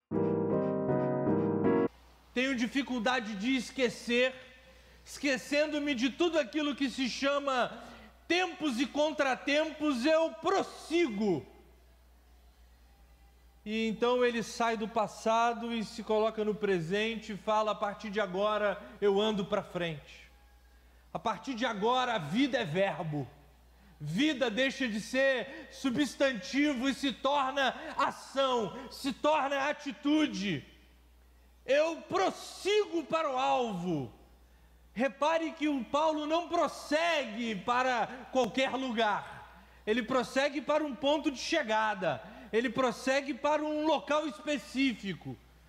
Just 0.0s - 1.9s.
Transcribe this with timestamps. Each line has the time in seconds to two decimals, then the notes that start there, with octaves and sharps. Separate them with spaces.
0.11 G#2 E3 G3 A#3
0.49 D#3 G3 C4 D#4
0.88 C#3 F#3 B3 D#4
1.26 G#2 E3 G3 A#3
1.64 B2 F#3 A#3 C#4 E4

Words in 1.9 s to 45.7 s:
tenho dificuldade de esquecer, esquecendo-me de tudo aquilo que se chama tempos e contratempos, eu prossigo e então ele sai do passado e se coloca no presente e fala: a partir de agora eu ando para frente. A partir de agora a vida é verbo. Vida deixa de ser substantivo e se torna ação, se torna atitude. Eu prossigo para o alvo. Repare que o Paulo não prossegue para qualquer lugar, ele prossegue para um ponto de chegada ele prossegue para um local específico.